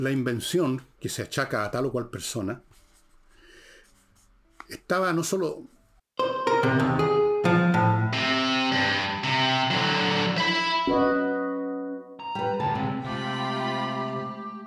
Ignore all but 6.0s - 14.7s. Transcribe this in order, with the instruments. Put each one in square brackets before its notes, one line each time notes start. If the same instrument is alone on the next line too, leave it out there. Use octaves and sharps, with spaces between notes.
[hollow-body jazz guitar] C5
A#4
C3
D#2
G#4
F3
A2
[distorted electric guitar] C3
G2
C3
D3 F#3
E5 B5
[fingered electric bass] C#4 [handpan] F#4 B4 D#5
[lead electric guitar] A#5
[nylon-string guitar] G3 B4
[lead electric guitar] D2 [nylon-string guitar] A5
[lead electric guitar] D2 G#3 [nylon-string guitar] C3
[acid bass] C3 [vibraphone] G#3 A3 E5 [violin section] F4 G5 B5 [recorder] G4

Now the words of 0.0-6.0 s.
la invención que se achaca a tal o cual persona estaba no solo,